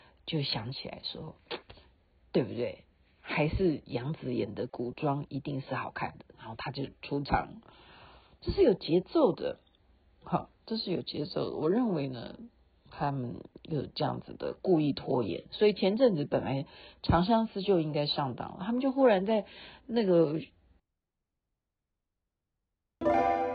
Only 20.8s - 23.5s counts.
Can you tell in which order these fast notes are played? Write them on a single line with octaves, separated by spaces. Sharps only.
E4 D5 F5 G5 B4